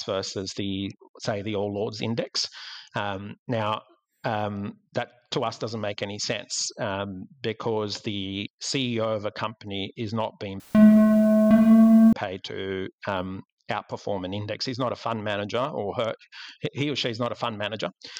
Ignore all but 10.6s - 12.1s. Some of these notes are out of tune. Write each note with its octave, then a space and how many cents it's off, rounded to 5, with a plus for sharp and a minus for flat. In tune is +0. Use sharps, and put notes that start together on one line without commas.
A3 -35
A3 +30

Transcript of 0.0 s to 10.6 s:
versus the, say, the All Ords Index. Um, now, um, that to us doesn't make any sense um, because the CEO of a company is not being